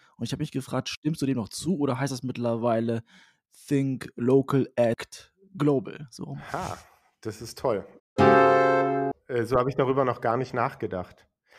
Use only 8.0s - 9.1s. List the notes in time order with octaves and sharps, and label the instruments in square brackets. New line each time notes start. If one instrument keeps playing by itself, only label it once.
[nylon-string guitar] C#3 F#4 G4 [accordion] A4 C5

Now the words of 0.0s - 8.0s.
Und ich habe mich gefragt, stimmst du dem noch zu oder heißt das mittlerweile Think Local, Act Global? So. Ha, das ist toll.